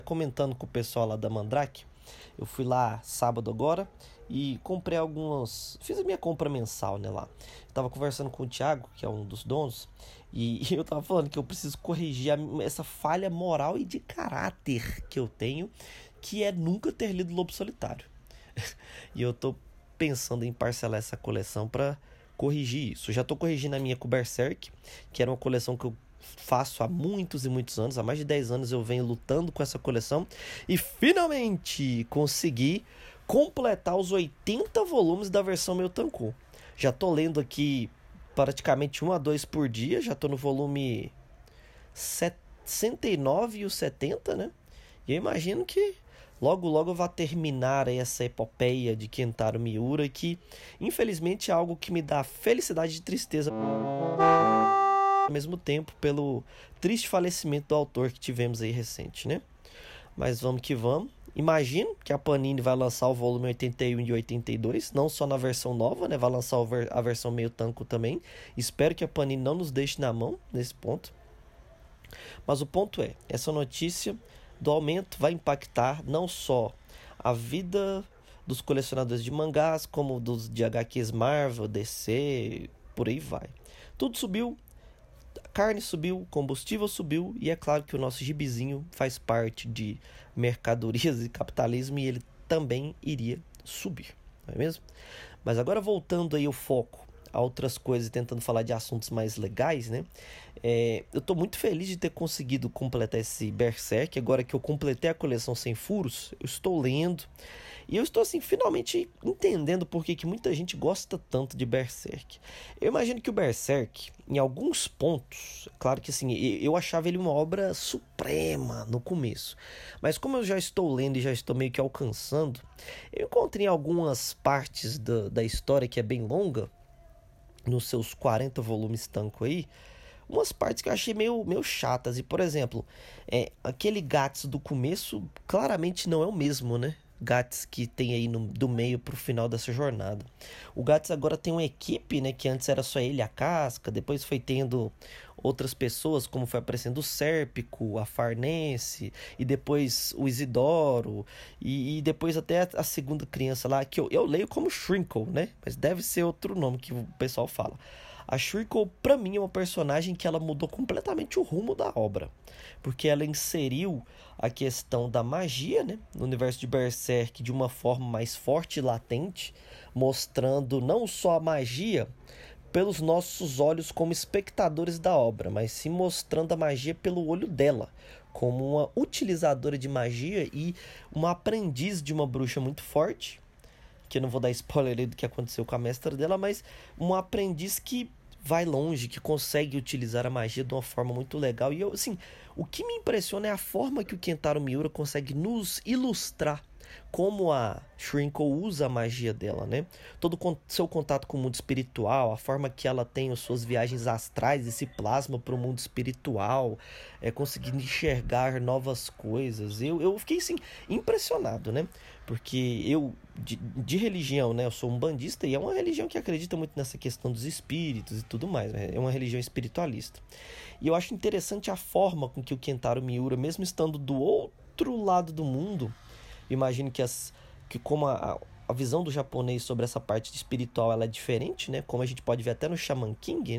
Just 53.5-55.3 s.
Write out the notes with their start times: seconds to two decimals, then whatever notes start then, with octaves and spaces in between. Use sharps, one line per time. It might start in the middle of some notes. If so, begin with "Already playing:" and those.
Already playing: A2
53.60 C#3
53.80 C#3
53.99 E3
54.18 E3 G4
54.39 A2